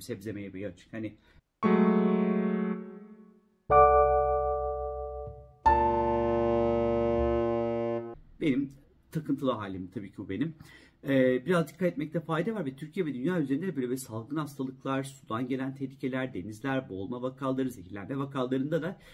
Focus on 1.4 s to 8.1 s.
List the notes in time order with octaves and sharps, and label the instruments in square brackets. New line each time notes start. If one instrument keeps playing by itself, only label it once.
[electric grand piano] F#3 G#3 A3 C#6
[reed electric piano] C2 A4 D5 F#5 D6
[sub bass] C#2 [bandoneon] A#2 [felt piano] A5